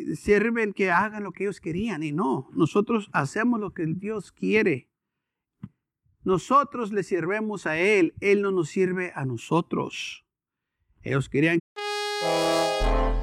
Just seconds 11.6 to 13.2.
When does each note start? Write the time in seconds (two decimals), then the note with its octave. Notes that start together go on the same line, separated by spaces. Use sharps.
11.78 G#4
12.21 E3 C5 D#5 G5
12.80 E1 G2 A3 C4